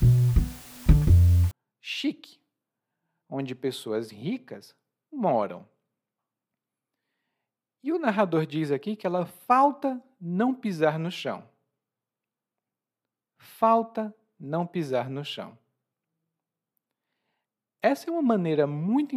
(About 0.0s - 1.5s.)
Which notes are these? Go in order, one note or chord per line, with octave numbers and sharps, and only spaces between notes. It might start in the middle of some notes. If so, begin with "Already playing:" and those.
B2
B3
D3
F2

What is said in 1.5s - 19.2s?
chique, onde pessoas ricas moram. E o narrador diz aqui que ela falta não pisar no chão. Falta não pisar no chão. Essa é uma maneira muito